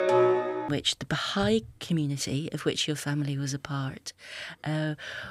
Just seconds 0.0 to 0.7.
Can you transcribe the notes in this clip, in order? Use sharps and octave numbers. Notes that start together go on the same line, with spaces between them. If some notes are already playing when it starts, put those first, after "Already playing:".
Already playing: F#3 D#4
B2